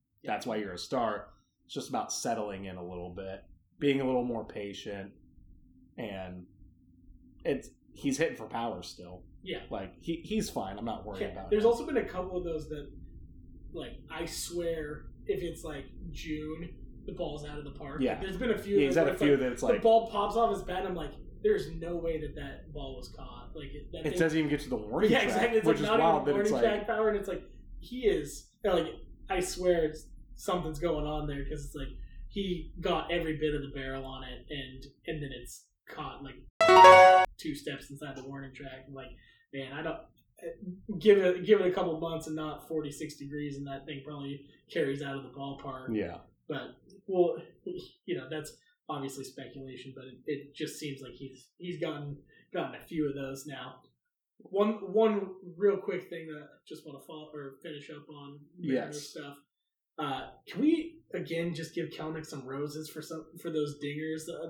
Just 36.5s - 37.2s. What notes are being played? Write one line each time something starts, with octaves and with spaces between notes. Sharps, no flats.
E5
F#4
A#5
C#5
F#5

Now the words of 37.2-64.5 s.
two steps inside the warning track. I'm like, man, I don't give it give it a couple months and not 46 degrees, and that thing probably carries out of the ballpark. yeah But well, you know that's obviously speculation, but it, it just seems like he's he's gotten gotten a few of those now. One one real quick thing that I just want to follow or finish up on Yes. stuff. Uh, can we again just give Kelenic some roses for some for those dingers uh,